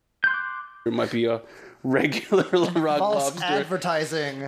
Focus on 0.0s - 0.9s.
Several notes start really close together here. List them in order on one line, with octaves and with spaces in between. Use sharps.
G6 C6 F#6 D6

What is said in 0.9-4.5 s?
It might be a regular rock False lobster. advertising.